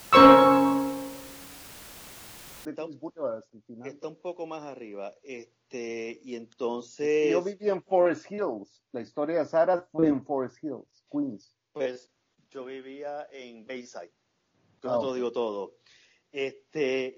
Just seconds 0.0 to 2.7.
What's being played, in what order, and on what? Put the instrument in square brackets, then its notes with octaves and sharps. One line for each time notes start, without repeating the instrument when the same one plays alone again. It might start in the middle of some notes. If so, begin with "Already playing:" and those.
[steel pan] C#4 A#4 C5 C#6 E6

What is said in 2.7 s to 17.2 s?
de Está- Queens Boulevard, el final. Está un poco más arriba. Este, y entonces, Yo viví en Forest Hills. La historia de Sara fue en Forest Hills, Queens. pues, yo vivía en Bayside. Yo Ah, te lo digo todo. Este,